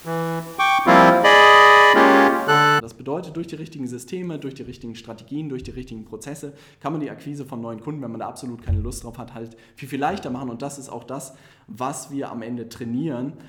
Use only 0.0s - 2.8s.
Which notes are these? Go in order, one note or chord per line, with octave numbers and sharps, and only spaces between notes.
E3
G5 C#6 D6
F3 G3 A#3 C4 E4 F4
G#4 D5 D#5 B5
G#3 A#3 C#4 F4 G4
D3 A4 F#6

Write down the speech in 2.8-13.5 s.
Das bedeutet, durch die richtigen Systeme, durch die richtigen Strategien, durch die richtigen Prozesse kann man die Akquise von neuen Kunden, wenn man da absolut keine Lust drauf hat, halt viel, viel leichter machen. Und das ist auch das, was wir am Ende trainieren,